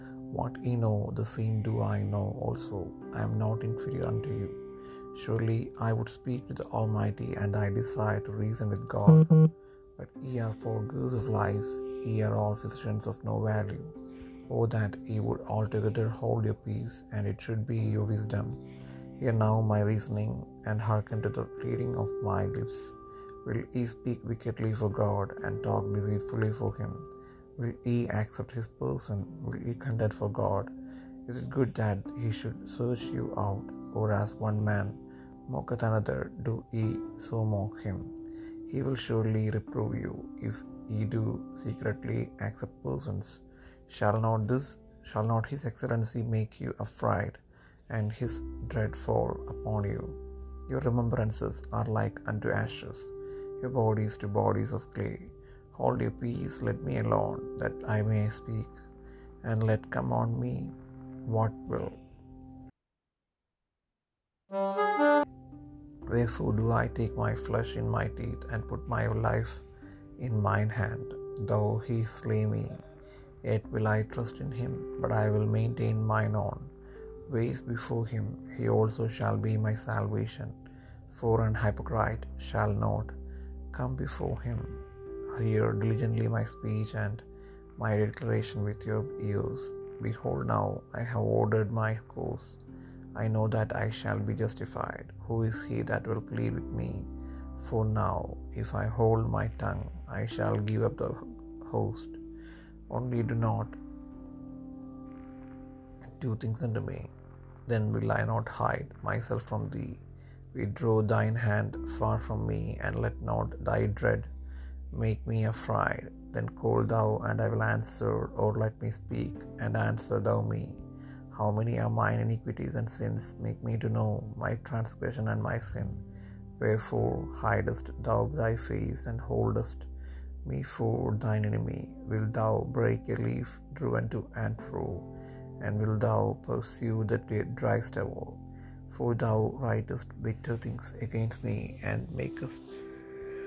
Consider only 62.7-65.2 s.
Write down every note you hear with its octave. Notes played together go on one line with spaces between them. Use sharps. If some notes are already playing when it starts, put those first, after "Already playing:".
G3
G#4
D4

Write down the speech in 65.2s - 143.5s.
Wherefore do I take my flesh in my teeth, and put my life in mine hand? Though he slay me, yet will I trust in him, but I will maintain mine own ways before him. He also shall be my salvation. For an hypocrite shall not come before him. Hear diligently my speech and my declaration with your ears. Behold, now I have ordered my course. I know that I shall be justified. Who is he that will plead with me? For now, if I hold my tongue, I shall give up the host. Only do not do things unto me. Then will I not hide myself from thee. Withdraw thine hand far from me, and let not thy dread make me afraid. Then call thou, and I will answer, or let me speak, and answer thou me. How many are mine iniquities and sins? Make me to know my transgression and my sin. Wherefore hidest thou thy face, and holdest me for thine enemy? Wilt thou break a leaf driven to and fro? And wilt thou pursue the dry stubble? For thou writest bitter things against me, and makest